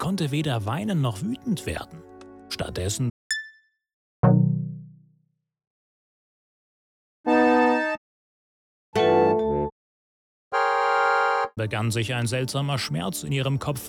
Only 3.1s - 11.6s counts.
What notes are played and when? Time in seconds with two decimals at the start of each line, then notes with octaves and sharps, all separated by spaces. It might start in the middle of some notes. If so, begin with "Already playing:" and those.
3.31 A6
4.23 B2 D#3 F#3
7.27 B3 D#4 A5
8.96 G2 E3 A3 F4 B4 F#5 A5
9.39 D2 A5
10.53 G#4 A#4 C#5 G5 C6 F6